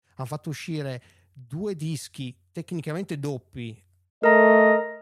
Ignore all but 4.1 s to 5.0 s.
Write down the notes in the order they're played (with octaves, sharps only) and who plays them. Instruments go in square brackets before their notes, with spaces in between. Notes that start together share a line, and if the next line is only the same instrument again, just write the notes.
[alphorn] A3 [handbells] A#4 A#5 [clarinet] D#5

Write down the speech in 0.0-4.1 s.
Hanno fatto uscire due dischi tecnicamente doppi